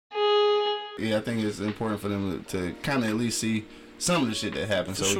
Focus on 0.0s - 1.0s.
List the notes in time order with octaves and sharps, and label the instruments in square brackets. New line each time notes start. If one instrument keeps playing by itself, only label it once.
[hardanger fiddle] G#4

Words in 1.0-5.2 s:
Yeah, I think it's important for them to, to kind of at least see some of the shit that happened, so sure.